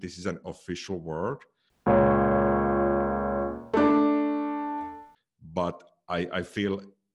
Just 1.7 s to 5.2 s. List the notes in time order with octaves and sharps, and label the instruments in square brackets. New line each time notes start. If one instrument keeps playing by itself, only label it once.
[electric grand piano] C#2 A#2 C#5
[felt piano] A3 D4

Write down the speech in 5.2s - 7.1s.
but I, I feel